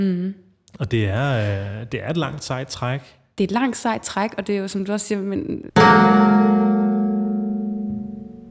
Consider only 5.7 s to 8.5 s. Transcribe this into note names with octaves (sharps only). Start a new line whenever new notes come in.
F#3 G#3 A#3 A4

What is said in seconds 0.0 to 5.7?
Mm. Og det er, øh, det er et langt sejt træk. Det er et langt sejt træk, og det er jo, som du også siger, man,